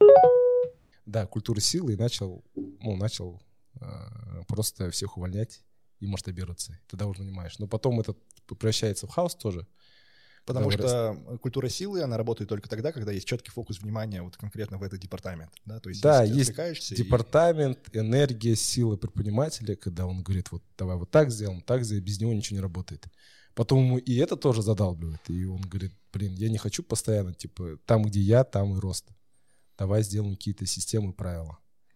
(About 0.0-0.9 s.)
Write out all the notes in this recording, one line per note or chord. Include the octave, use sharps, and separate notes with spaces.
G#4
C#5
F#5
B4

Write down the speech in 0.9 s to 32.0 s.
Да, культура силы, и начал, ну, начал э, просто всех увольнять и масштабироваться. Тогда уже понимаешь. Но потом это превращается в хаос тоже. Потому что культура силы, она работает только тогда, когда есть четкий фокус внимания вот конкретно в этот департамент. Да, То есть, Да, есть отвлекаешься и- департамент, энергия, сила предпринимателя, когда он говорит, вот давай вот так сделаем, так сделаем, без него ничего не работает. Потом ему и это тоже задалбливает, и он говорит, блин, я не хочу постоянно, типа, там, где я, там и рост. Давай сделаем какие-то системы и правила.